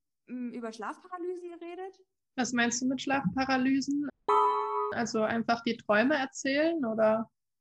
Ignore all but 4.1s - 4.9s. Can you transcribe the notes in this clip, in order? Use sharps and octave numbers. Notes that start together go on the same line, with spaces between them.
G#4 A5 B5 C#6 D#6 E6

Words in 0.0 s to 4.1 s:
hm, über Schlafparalysen geredet? Was meinst du mit Schlafparalysen?